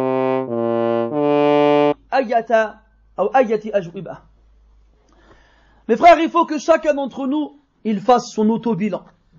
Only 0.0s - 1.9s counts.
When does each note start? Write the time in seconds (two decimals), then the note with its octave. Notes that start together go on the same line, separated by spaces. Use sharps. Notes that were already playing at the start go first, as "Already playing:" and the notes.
Already playing: C3
0.48 A#2
1.12 D3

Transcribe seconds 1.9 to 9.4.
أية أو أية أجوبة Mes frères, il faut que chacun d'entre nous, il fasse son auto-bilan.